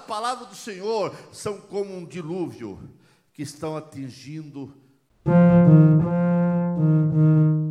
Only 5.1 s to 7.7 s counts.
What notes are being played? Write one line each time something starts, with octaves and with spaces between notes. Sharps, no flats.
F3
D#3
F3
D#3
D#3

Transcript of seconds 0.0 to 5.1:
palavra do Senhor, são como um dilúvio que estão atingindo